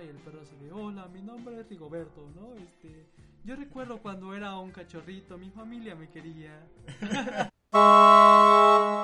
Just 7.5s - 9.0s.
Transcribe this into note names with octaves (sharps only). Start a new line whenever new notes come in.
G#3 E5 C#6